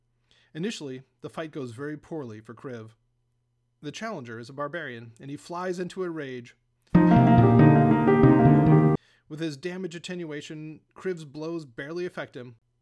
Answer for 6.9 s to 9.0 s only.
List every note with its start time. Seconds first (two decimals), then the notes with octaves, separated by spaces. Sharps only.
6.95 F3 D#4
7.11 A#3
7.16 C3
7.27 A#3
7.38 A#2
7.43 G4
7.59 D3 D#4
7.75 A#3
7.91 A#3
8.07 G4
8.23 C3 D#4
8.39 A#3
8.45 D3
8.56 A#3
8.66 D#3
8.72 G4